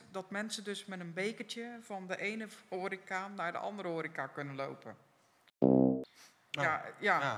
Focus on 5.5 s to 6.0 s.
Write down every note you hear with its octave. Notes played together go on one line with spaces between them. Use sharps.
C2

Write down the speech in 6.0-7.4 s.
Oh, Ja, ja, ja.